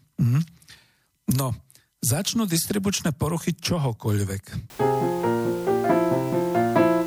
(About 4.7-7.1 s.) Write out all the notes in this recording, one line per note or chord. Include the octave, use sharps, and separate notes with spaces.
C3 G#4
F3
A#2 A#4
F3
A#2 G4
F4
F3 E4
C3
F3
A#2 F4
F3 E4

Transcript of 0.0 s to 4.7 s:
Mhm. No, začnú distribučné poruchy čohokoľvek.